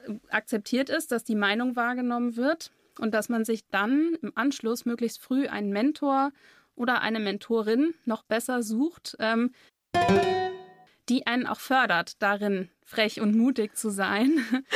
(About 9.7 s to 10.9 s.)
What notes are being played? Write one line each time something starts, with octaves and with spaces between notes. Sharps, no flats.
F4
B4
G3
F4
F#4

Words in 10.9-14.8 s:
die einen auch fördert, darin frech und mutig zu sein,